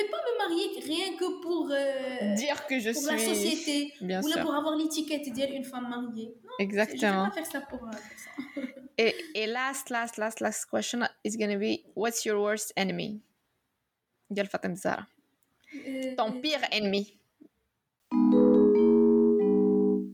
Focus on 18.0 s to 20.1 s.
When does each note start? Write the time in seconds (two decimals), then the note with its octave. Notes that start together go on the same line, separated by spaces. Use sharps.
18.11 G#3 B3 D#4
18.32 G#4 B4
18.54 G#4
18.75 A#3 E4
19.39 G3 B3 D#4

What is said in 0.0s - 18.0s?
vais pas me marier rien que pour euh, dire que je pour suis la société bien ou là pour avoir l'étiquette et dire une femme mariée non exactement je vais pas faire ça pour, euh, pour ça et, et last last last last question is going to be what's your worst enemy ديال فاطمه الزهراء Euh, ton pire ennemi